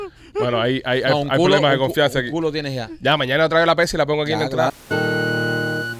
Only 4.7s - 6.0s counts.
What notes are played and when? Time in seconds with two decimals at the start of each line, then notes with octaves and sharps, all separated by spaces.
4.91 A#2 D#3 G3 A4 F#6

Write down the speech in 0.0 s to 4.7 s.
Bueno, hay, hay, hay, No, un hay culo- problemas de un cu- confianza un aquí. culo tienes ya. Ya, mañana traigo la pesa y la pongo aquí en la Ya, entrada.